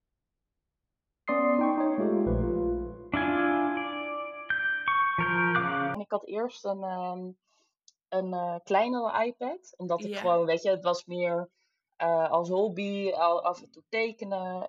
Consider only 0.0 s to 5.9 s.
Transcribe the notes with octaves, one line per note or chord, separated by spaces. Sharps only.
B3 C#4 D5 C6 D#6 C7
D#4 G5 C#6
D#4 C#5
G#3 A3 F4 G4 A4
A#1 F3 B4
F4
D4 E4 F4 G#5
D5
G6
C#6
F3 A#4 G6
C#3 G3 F5 D6 F#6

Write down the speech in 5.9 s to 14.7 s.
En ik had eerst een, ehm, een eh, kleinere iPad. Omdat ik gewoon, weet je, het was meer eh, als hobby, al af en toe tekenen.